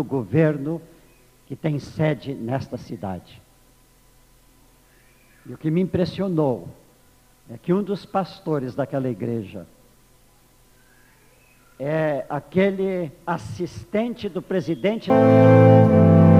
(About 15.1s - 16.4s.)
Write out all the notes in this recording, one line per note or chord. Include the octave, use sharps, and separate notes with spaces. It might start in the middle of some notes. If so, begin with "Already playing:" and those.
Already playing: A2 E3 A3 C4
G2 E3 A3 C4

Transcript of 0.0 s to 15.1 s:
governo que tem sede nesta cidade. E o que me impressionou é que um dos pastores daquela igreja é aquele assistente do presidente